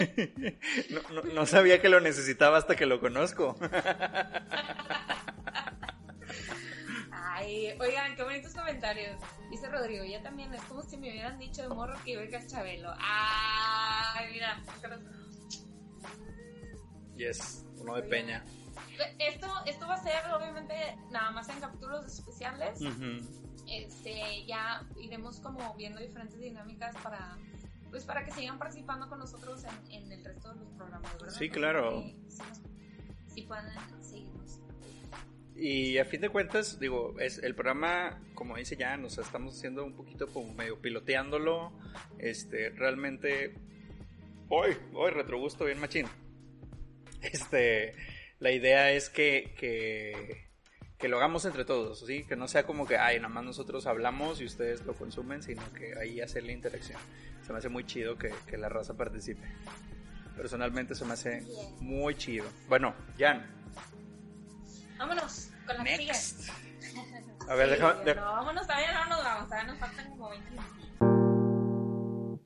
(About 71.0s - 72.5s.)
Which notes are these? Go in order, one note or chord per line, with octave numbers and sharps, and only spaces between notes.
A#2 G3